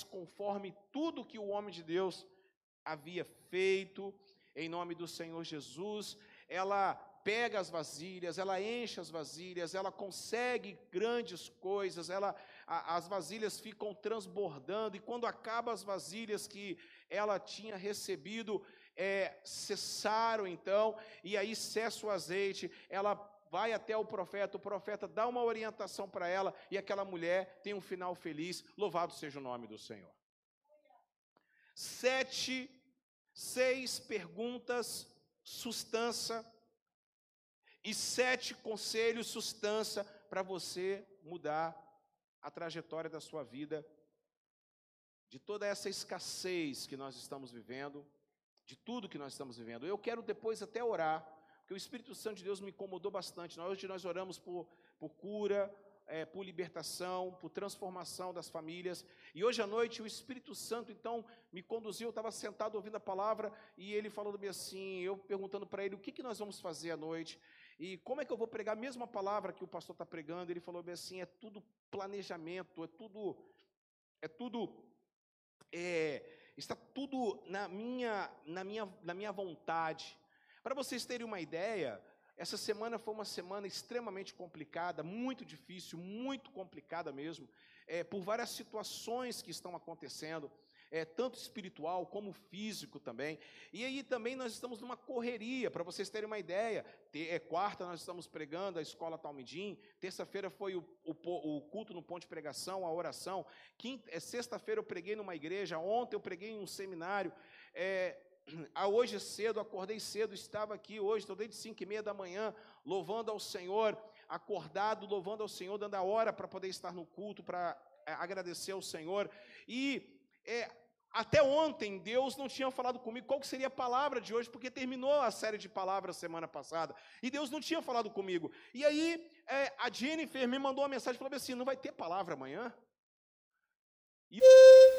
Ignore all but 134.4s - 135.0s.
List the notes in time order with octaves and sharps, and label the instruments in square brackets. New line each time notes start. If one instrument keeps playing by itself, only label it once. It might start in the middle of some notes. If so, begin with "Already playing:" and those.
[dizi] C5